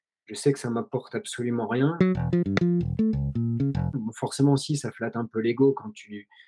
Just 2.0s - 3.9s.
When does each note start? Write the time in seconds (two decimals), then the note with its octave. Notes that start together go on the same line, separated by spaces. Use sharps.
2.01 F#3
2.15 E1
2.33 F3
2.46 G2
2.61 F3
2.81 E1
2.99 A3
3.13 C#2
3.35 A#2
3.60 C#3
3.75 F1